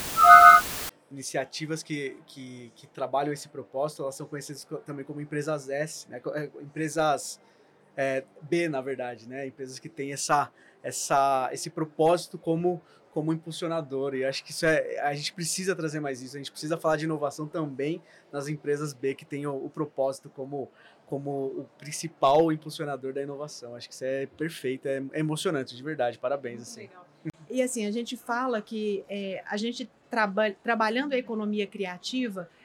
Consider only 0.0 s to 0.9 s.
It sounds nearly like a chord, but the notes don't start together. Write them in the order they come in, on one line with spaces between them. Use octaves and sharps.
E6 D#6 F5 F#6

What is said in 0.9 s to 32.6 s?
iniciativas que, que, que, trabalham esse propósito, elas são conhecidas também como empresas S, né? É, empresas é, B, na verdade, né? Empresas que têm essa, essa, esse propósito como como impulsionador. E acho que isso é. A gente precisa trazer mais isso. A gente precisa falar de inovação também nas empresas B que têm o, o propósito como, como o principal impulsionador da inovação. Acho que isso é perfeito, é, é emocionante, de verdade. Parabéns, assim. Legal. E assim, a gente fala que é, a gente traba trabalhando a economia criativa,